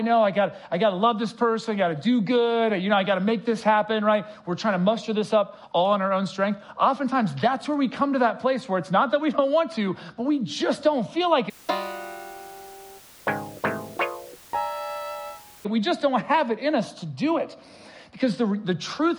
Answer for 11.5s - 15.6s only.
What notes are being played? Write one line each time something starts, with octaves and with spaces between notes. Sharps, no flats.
G3 F4 F#4 D#5
C#2 G#2 D#3 G#3 G5 G#5
G#2 C3 D#3 E3 G#3 A3
F4 A4 B4 C#5 D#5
D5 E5 G#5 A#5